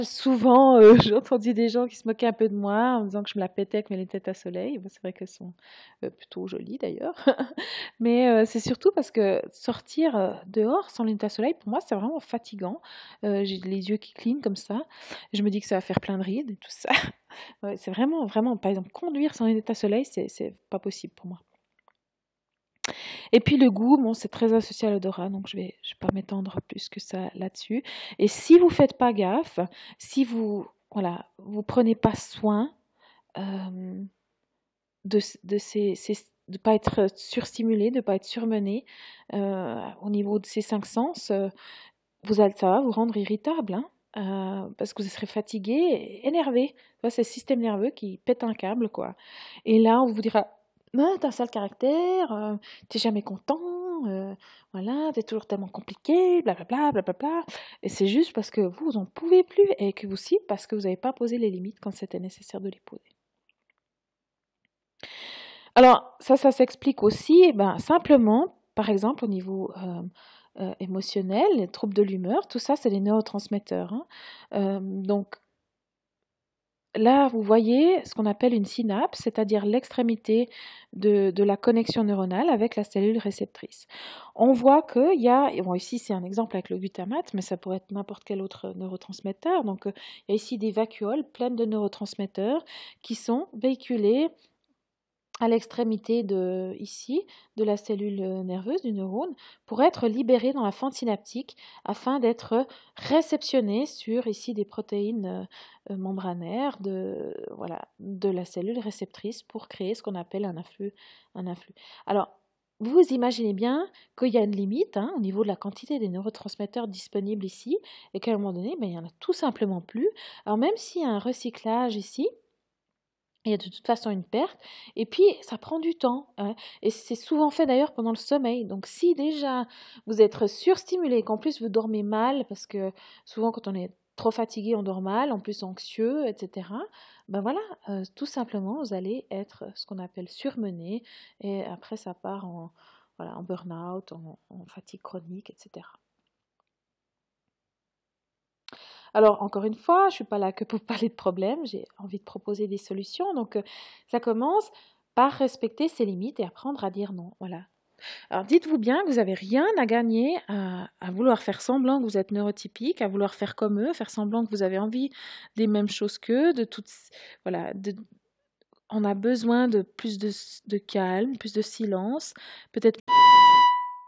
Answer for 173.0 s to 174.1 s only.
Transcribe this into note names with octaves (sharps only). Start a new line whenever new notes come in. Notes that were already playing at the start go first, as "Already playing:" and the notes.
B5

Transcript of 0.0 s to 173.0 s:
souvent, euh, j'ai entendu des gens qui se moquaient un peu de moi en disant que je me la pétais avec mes lunettes à soleil. c'est vrai qu'elles sont euh, plutôt jolies d'ailleurs. Mais euh, c'est surtout parce que sortir dehors sans lunettes à soleil, pour moi, c'est vraiment fatigant. j'ai les yeux qui clignent comme ça. Je me dis que ça va faire plein de rides et tout ça. c'est vraiment, vraiment, par exemple, conduire sans lunettes à soleil, c'est pas possible pour moi. Et puis le goût, bon, c'est très associé à l'odorat, donc je vais, je vais pas m'étendre plus que ça là-dessus. Et si vous faites pas gaffe, si vous, voilà, vous prenez pas soin euh, de, de ces, de pas être surstimulé, de pas être surmené euh, au niveau de ces cinq sens, euh, vous allez, ça va vous rendre irritable, hein, parce que vous serez fatigué, énervé. C'est le système nerveux qui pète un câble, quoi. Et là, on vous dira t'as un sale caractère, euh, t'es jamais content, euh, voilà, t'es toujours tellement compliqué, blablabla, blablabla. Et c'est juste parce que vous en pouvez plus et que vous si parce que vous n'avez pas posé les limites quand c'était nécessaire de les poser. Alors ça, ça s'explique aussi, eh ben simplement, par exemple au niveau euh, émotionnel, les troubles de l'humeur, tout ça, c'est des neurotransmetteurs. Hein. donc Là, vous voyez ce qu'on appelle une synapse, c'est-à-dire l'extrémité de, la connexion neuronale avec la cellule réceptrice. On voit qu'il y a, bon ici c'est un exemple avec le glutamate, mais ça pourrait être n'importe quel autre neurotransmetteur. Donc il y a ici des vacuoles pleines de neurotransmetteurs qui sont véhiculés à l'extrémité de ici de la cellule nerveuse du neurone pour être libéré dans la fente synaptique afin d'être réceptionné sur ici des protéines euh, membranaires de voilà de la cellule réceptrice pour créer ce qu'on appelle un influx un influx. Alors vous imaginez bien qu'il y a une limite hein, au niveau de la quantité des neurotransmetteurs disponibles ici et qu'à un moment donné, ben, il n'y en a tout simplement plus. Alors même s'il y a un recyclage ici, il y a de toute façon une perte. Et puis, ça prend du temps. Hein. Et c'est souvent fait d'ailleurs pendant le sommeil. Donc, si déjà vous êtes surstimulé, qu'en plus vous dormez mal, parce que souvent quand on est trop fatigué, on dort mal, en plus anxieux, etc. Ben voilà, euh, tout simplement, vous allez être ce qu'on appelle surmené. Et après, ça part en, voilà, en burn-out, en fatigue chronique, etc. Alors, encore une fois, je ne suis pas là que pour parler de problèmes, j'ai envie de proposer des solutions. Donc, euh, ça commence par respecter ses limites et apprendre à dire non. Voilà. Alors, dites-vous bien que vous n'avez rien à gagner à, vouloir faire semblant que vous êtes neurotypique, à vouloir faire comme eux, faire semblant que vous avez envie des mêmes choses qu'eux, de toutes, voilà, on a besoin de plus de, calme, plus de silence, peut-être